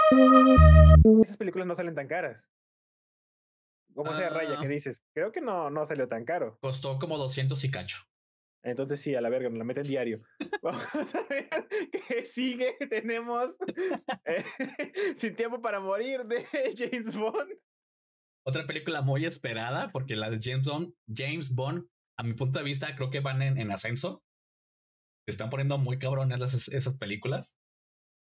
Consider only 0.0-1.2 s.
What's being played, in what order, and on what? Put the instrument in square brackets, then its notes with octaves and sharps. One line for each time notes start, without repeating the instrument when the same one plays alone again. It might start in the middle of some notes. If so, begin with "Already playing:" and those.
Already playing: [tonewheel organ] D#5
C4
D#2
A3